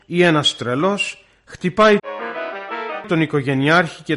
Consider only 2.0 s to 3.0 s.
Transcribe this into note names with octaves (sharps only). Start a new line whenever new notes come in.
G#2 C#5
D3 E3 F3 G3 A#3
F#2 B3 D#4 E4 B4 E5
G3
A#3 E4 A4
G2 G3 D#4 D5 D#5 F#5